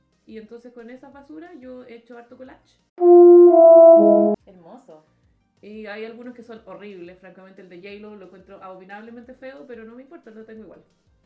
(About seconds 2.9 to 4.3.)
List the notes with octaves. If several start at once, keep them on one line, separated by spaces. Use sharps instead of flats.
F4
E4
G#3